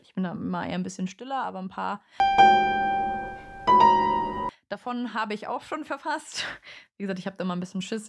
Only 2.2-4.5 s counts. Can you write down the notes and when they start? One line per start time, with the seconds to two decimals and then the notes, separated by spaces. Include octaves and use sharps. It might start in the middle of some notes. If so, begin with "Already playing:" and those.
Already playing: G5
2.38 G5
3.67 B5
3.80 A#5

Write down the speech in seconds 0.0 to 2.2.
Ich bin da immer eher ein bisschen stiller, aber ein paar